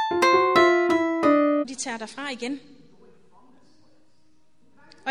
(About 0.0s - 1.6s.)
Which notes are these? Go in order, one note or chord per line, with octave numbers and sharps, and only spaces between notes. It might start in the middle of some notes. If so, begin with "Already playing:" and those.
Already playing: A5
F4
C5
F#4
F4 E5
E4 E5
D4 D#5